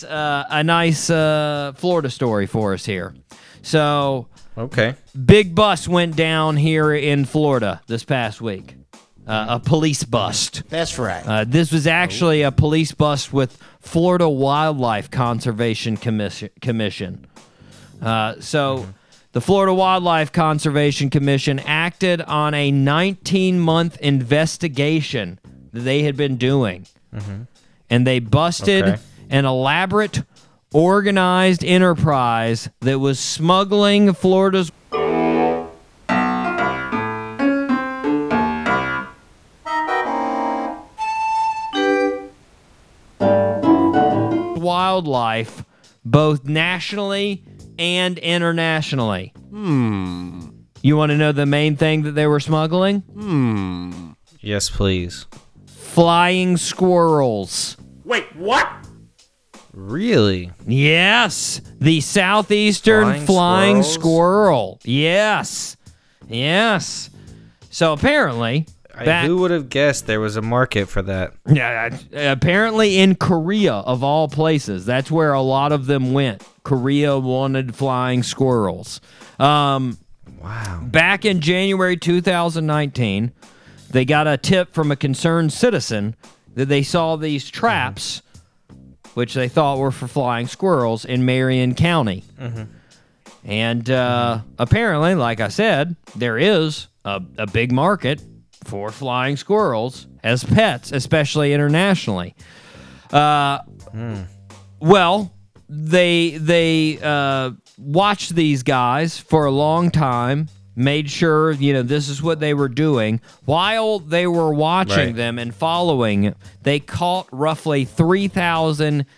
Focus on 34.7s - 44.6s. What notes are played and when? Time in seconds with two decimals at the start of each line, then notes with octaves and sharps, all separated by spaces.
34.92 E2 G4 A4 D6
36.09 B1
36.44 F4
36.58 C2
36.92 A2
37.39 C#4
37.69 C4
38.04 D3
38.31 D#2
38.66 C2
39.66 D#4 D#5 E5 A#5
39.87 F#4 A#4 B4 D#5 E5 G5
40.05 A#3 C4 C#4 D#4 E4
40.98 A5
41.73 D4 G4 B4 G5
43.20 G#2 G3 A3 D5 F5 G5
43.62 F#2 E3 C#4 E4 F4
43.93 D#2 D3 D#3 A3 E5 F#5
44.10 A2 D3 E3 G4
44.31 F4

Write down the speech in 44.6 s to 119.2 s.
wildlife both nationally and internationally. Hmm. You want to know the main thing that they were smuggling? Hmm. Yes, please. Flying squirrels. Wait, what? Really? Yes, the southeastern flying, Flying squirrel. Yes, yes. So apparently, I, back, who would have guessed there was a market for that? yeah, apparently in Korea of all places, that's where a lot of them went. Korea wanted flying squirrels. Um, Wow. back in January 2019, they got a tip from a concerned citizen that they saw these traps, which they thought were for flying squirrels, in Marion County. And uh, apparently, like I said, there is a, a big market for flying squirrels as pets, especially internationally. Uh, well, they they uh, watched these guys for a long time, made sure you know this is what they were doing. While they were watching Right. them and following, they caught roughly three thousand